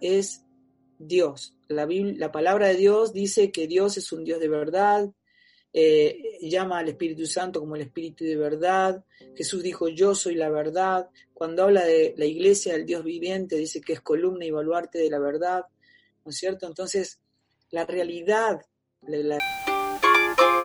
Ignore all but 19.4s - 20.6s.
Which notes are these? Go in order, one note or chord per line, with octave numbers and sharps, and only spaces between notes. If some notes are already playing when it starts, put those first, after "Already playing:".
Already playing: G5
D4 G4
D4 F4 G#4 C#6
D6
C4 F4 G#4 D6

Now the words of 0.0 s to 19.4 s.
es Dios. La, Biblia- la palabra de Dios dice que Dios es un Dios de verdad, eh, llama al Espíritu Santo como el Espíritu de verdad. Jesús dijo, yo soy la verdad. Cuando habla de la iglesia del Dios viviente, dice que es columna y baluarte de la verdad. ¿No es cierto? Entonces, la realidad, la,